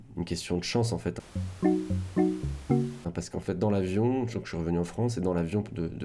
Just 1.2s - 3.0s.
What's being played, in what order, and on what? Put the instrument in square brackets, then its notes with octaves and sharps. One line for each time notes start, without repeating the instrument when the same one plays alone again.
[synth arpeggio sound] F#2
F#3 D#4 F#4
F#2
F#3 D#4 F#4
C#2
C#3 A#3 F#4